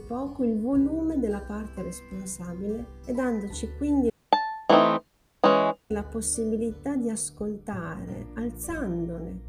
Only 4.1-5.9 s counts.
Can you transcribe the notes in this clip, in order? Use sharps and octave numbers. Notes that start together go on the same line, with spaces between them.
A5
E3 A3 C4 D#4
E3 G#3 C#4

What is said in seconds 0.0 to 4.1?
poco, il volume della parte responsabile e dandoci quindi